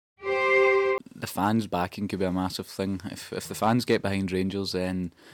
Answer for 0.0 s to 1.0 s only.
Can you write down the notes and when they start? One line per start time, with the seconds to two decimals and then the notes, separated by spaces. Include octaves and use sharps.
0.21 G4 C5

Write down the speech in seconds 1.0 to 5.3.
the fans backing could be a massive thing. If if the fans get behind Rangers, then